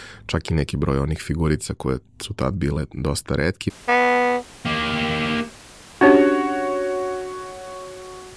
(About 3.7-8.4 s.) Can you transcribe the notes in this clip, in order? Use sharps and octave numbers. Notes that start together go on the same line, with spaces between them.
B3
A#3 G4
C#4 D4 F#4 G4 C#5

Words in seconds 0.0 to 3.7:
čak i neki broj onih figurica koje su tad bile dosta redki.